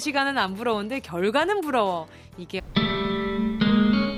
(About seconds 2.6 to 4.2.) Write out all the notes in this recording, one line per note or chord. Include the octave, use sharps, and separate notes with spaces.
G3 A3
G#3 A#3
C#4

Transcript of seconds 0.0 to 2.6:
시간은 안 부러운데 결과는 부러워. 이게